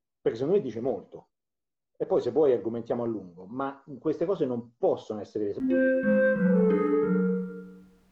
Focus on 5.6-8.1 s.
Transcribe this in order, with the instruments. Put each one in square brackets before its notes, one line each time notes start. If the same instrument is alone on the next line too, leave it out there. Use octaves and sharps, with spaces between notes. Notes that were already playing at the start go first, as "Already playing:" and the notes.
Already playing: [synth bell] C4
[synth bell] F4 [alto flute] C5
[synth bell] G#3 [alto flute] C5
[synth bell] F#3 [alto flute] B4
[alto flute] A4
[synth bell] D4 [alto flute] G#4
[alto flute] A4
[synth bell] F#3 [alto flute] A#4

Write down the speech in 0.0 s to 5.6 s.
perché secondo me dice molto. E poi se vuoi argomentiamo a lungo, ma queste cose non possono essere rese.